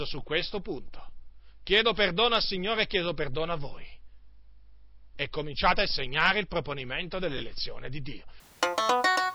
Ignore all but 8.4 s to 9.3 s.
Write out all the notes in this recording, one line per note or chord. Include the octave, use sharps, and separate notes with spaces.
F3
A3
B3
F#4
F#4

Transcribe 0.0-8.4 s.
su questo punto. Chiedo perdono al Signore e chiedo perdono a voi. E cominciate a insegnare il proponimento dell'elezione di Dio.